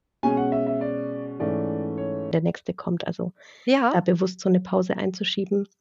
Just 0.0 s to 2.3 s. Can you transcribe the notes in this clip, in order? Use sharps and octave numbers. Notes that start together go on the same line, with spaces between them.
B2 G#3 C#4 G#5
F#5
E5
E5
D5
G#2 E3 A3 C#4 D5
C#5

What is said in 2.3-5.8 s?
der nächste kommt. Also ja. da bewusst so eine Pause einzuschieben.